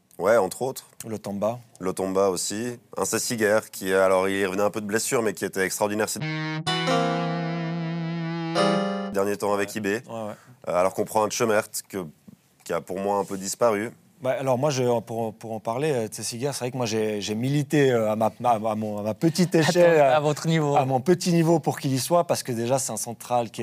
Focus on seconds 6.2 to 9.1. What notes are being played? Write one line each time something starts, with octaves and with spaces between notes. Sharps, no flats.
D#3
E3 F#4 A5 B5
A#3 C4
F3 G3 G#4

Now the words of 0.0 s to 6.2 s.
Ouais, entre autres. Le Tamba. Lotomba aussi. Un Sessiger qui, alors, il revenait un peu de blessure, mais qui était extraordinaire ces